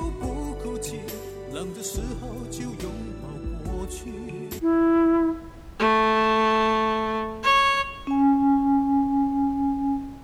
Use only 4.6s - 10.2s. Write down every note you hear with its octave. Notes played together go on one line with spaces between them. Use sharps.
E4
A3
C#5
C#4 G#5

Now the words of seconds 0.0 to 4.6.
不哭泣，冷的时候就拥抱过去，